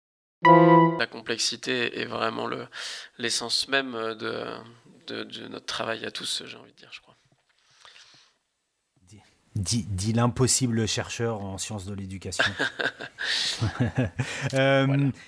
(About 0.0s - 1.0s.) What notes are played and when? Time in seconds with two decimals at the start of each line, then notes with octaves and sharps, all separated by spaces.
0.45 E3 F3 B5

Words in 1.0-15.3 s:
la complexité est vraiment le, l'essence même de, de notre travail à tous, j'ai envie de dire, je crois. Dit, dit l'impossible chercheur en sciences de l'éducation. Euh,